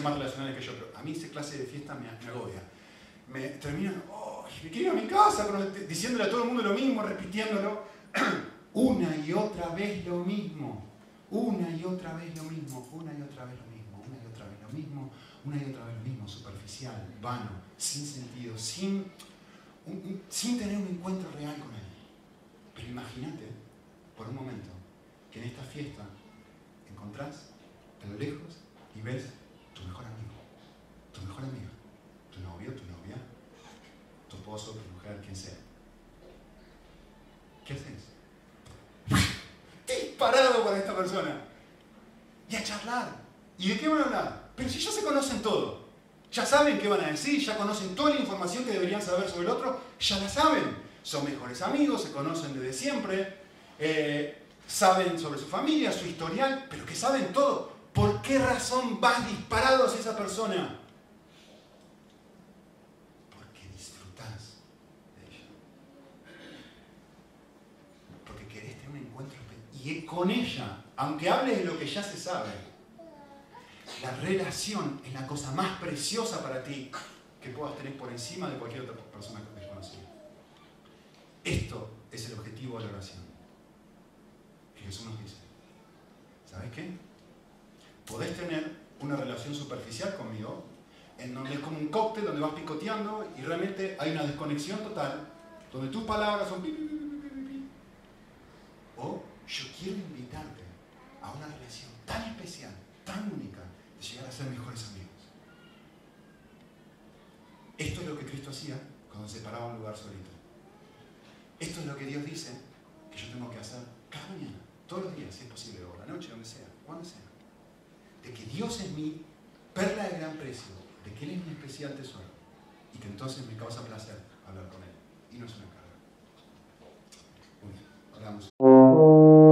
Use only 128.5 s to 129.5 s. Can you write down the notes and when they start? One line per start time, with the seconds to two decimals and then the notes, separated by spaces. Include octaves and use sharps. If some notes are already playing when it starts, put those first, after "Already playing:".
128.62 C3
128.93 D#3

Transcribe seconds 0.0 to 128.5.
más relacionales que yo, pero a mí esa clase de fiesta me, agobia. Me terminan, oh, me quiero ir a mi casa, diciéndole a todo el mundo lo mismo, repitiéndolo. una y otra vez lo mismo. Una y otra vez lo mismo, una y otra vez lo mismo, una y otra vez lo mismo, una y otra vez lo mismo, superficial, vano, sin sentido, sin sin tener un encuentro real con Él. Pero imagínate, por un momento, que en esta fiesta encontrás a lo lejos y ves tu mejor amigo, tu mejor amiga, tu novio, tu novia, tu esposo, tu mujer, quien sea. ¿Qué haces? Disparado para esta persona. Y a charlar. ¿Y de qué van a hablar? Pero si ya se conocen todo. Ya saben qué van a decir, ya conocen toda la información que deberían saber sobre el otro, ya la saben. Son mejores amigos, se conocen desde siempre, eh, saben sobre su familia, su historial, pero que saben todo. ¿Por qué razón vas disparado hacia esa persona? Porque disfrutás de ella. Porque querés tener un encuentro y con ella, aunque hables de lo que ya se sabe, la relación es la cosa más preciosa para ti que puedas tener por encima de cualquier otra persona que desconocida. Esto es el objetivo de la oración. Que Jesús nos dice, ¿sabes qué? Podés tener una relación superficial conmigo, en donde es como un cóctel donde vas picoteando y realmente hay una desconexión total, donde tus palabras son... O yo quiero invitarte a una relación tan especial, tan única, llegar a ser mejores amigos. Esto es lo que Cristo hacía cuando se paraba un lugar solito. Esto es lo que Dios dice que yo tengo que hacer cada mañana, todos los días, si es posible, o la noche, donde sea, cuando sea. De que Dios es mi perla de gran precio, de que Él es mi especial tesoro y que entonces me causa placer hablar con Él y no es una carga. Bueno, hablamos